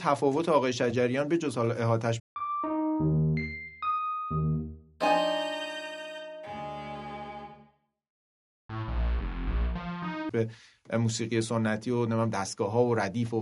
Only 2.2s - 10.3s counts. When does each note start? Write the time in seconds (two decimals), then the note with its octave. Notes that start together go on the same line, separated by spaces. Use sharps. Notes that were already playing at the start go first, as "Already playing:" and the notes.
2.36 D6
2.64 D#4
3.00 D#2
3.37 C7
3.82 D#6
4.31 D#2
5.01 F3 D4 D#4 G#5 A#5 D#6 G6
6.43 D2 G#3
8.69 A2
8.88 A#1
9.19 F1
9.47 A#1
9.75 F3
10.02 D#4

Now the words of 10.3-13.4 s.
به موسیقی سنتی و نمی‌دونم دستگاه ها و ردیف و